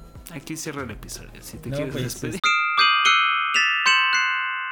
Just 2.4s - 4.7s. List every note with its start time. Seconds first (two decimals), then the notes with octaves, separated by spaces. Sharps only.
2.44 D#6 F6 C7 D7 E7
2.78 D6 D#6 G6 C7 D#7 F#7
3.05 E6 F#6 C7 C#7 D#7 G7
3.54 A6 B6 E7 F7
3.86 C6 G6 C#7 E7 F#7
4.13 F#6 C7